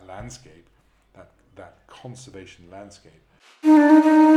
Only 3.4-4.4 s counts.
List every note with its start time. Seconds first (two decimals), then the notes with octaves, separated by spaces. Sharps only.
3.64 D#4
3.77 D4
3.90 D#4
4.03 D#4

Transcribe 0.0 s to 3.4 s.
landscape, that, that conservation landscape,